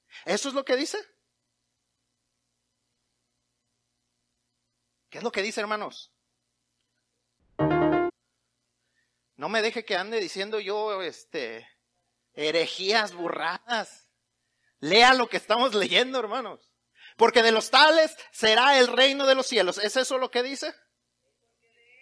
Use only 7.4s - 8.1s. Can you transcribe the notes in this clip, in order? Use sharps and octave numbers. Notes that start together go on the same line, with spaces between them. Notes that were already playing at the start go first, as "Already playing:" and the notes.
D#2 D#4
F4
D#4
F4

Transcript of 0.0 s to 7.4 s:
¿Eso es lo que dice? ¿Qué es lo que dice, hermanos?